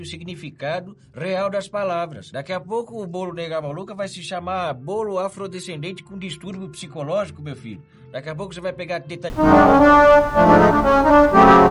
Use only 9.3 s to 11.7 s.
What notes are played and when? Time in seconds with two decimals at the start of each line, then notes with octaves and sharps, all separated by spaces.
9.38 F#2 D#3 G#3 D#4
9.51 D4
9.65 C#4
9.79 D4
10.35 G#2 F3 A3 D4
10.48 D4
10.60 D#4
10.71 D4
10.84 C#4
11.05 D#4
11.08 D4
11.32 C#3 F#3 A3 C4 G4
11.47 G4